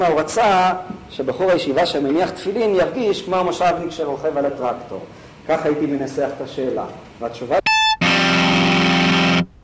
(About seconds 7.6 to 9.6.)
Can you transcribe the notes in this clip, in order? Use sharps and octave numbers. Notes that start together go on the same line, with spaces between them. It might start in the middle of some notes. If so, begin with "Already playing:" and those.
A5
F2 G3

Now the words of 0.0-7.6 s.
הוא רצה שבחור הישיבה שמניח תפילין ירגיש כמו המושבניק שרוכב על הטרקטור. כך הייתי מנסח את השאלה. והתשובה